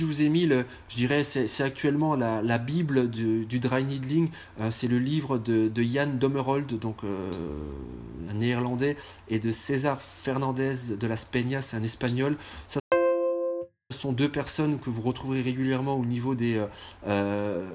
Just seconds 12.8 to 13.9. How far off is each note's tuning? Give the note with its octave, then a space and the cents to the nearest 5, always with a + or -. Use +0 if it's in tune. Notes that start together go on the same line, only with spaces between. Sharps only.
F4 -30 C5 +0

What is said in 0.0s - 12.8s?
je vous ai mis, le, je dirais, c'est actuellement la, la, bible du, du dry needling. Euh, c'est le livre de, de Jan Dommerold, donc euh, un néerlandais, et de César Fernandez de Las Peñas, un espagnol. Ça,